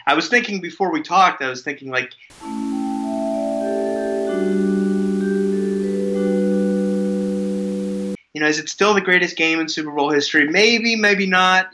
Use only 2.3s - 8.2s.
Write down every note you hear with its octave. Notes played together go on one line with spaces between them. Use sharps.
A3 C#4 E4 A5
G5
E5
D5
G4
A4
A4
G4
G3 D4 F#4
G4
A4
B4
G3 D4 F#4